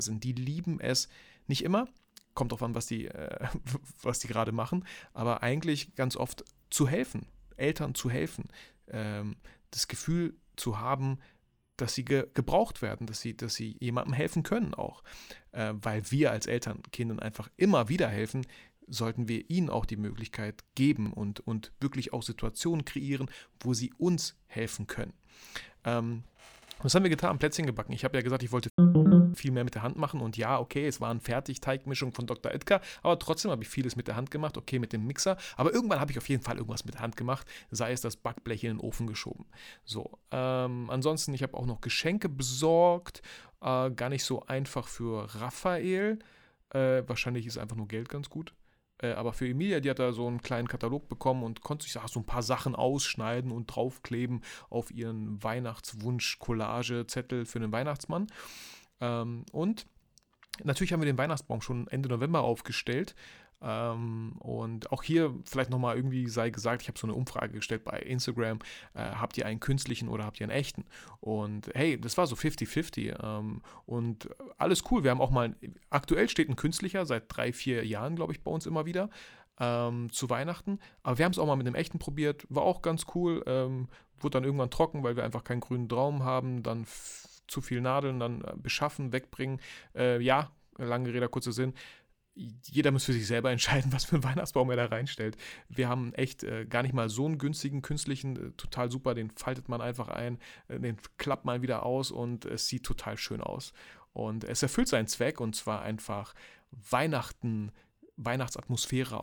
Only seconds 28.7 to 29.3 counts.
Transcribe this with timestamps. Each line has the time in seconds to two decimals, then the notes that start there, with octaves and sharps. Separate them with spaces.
28.78 F3
28.95 D#3
29.06 G3
29.11 F3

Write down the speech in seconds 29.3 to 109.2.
viel mehr mit der Hand machen und ja, okay, es waren Fertigteigmischungen von Dr. Edgar, aber trotzdem habe ich vieles mit der Hand gemacht, okay, mit dem Mixer, aber irgendwann habe ich auf jeden Fall irgendwas mit der Hand gemacht, sei es das Backblech in den Ofen geschoben. So, ähm, ansonsten, ich habe auch noch Geschenke besorgt, äh, gar nicht so einfach für Raphael. Äh, wahrscheinlich ist einfach nur Geld ganz gut. Äh, aber für Emilia, die hat da so einen kleinen Katalog bekommen und konnte sich so ein paar Sachen ausschneiden und draufkleben auf ihren Weihnachtswunsch-Collage-Zettel für den Weihnachtsmann. Ähm, und natürlich haben wir den Weihnachtsbaum schon Ende November aufgestellt. Ähm, und auch hier vielleicht nochmal irgendwie sei gesagt, ich habe so eine Umfrage gestellt bei Instagram, äh, habt ihr einen künstlichen oder habt ihr einen echten? Und hey, das war so 50-50 ähm, und alles cool. Wir haben auch mal, aktuell steht ein künstlicher, seit drei, vier Jahren, glaube ich, bei uns immer wieder. Ähm, zu Weihnachten. Aber wir haben es auch mal mit einem echten probiert, war auch ganz cool. Ähm, wurde dann irgendwann trocken, weil wir einfach keinen grünen Traum haben. Dann zu viel Nadeln, dann äh, beschaffen, wegbringen. Äh, ja, lange Rede, kurzer Sinn jeder muss für sich selber entscheiden, was für einen Weihnachtsbaum er da reinstellt. Wir haben echt äh, gar nicht mal so einen günstigen, künstlichen, äh, total super, den faltet man einfach ein, äh, den klappt man wieder aus und es sieht total schön aus. Und es erfüllt seinen Zweck und zwar einfach Weihnachten, Weihnachtsatmosphäre